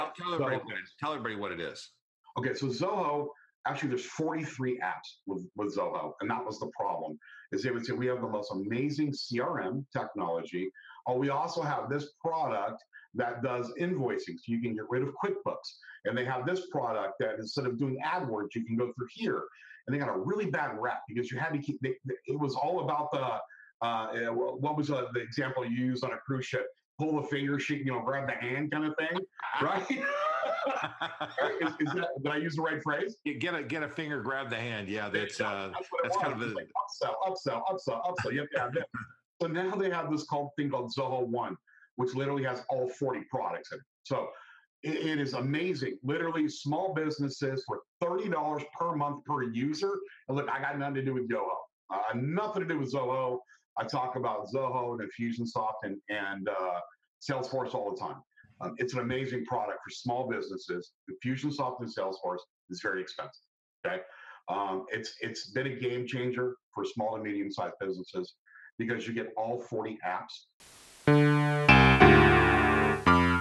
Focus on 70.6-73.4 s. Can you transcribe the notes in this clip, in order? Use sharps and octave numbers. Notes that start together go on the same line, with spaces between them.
D3
C2 G#5 D7 E7
D2 G#2 F4 G4 F#5
F2 B5 D6 F6